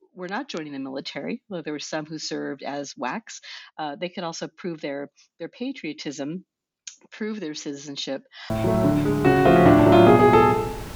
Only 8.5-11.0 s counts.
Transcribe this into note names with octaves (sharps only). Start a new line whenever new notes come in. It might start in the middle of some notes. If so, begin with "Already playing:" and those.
Already playing: A2
F#3 A3
D3
G#3
C#3 F#4
F3 A3 F4
C#4
A2 D4
D4
F#3 A3
F4
B2 G#4
G#4
G#3
A4